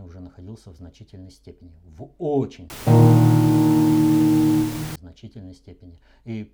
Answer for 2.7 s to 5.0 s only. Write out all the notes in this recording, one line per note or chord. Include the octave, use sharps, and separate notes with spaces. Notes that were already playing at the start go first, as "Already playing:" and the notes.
A#2 D3 D#3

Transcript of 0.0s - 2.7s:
уже находился в значительной степени, в очень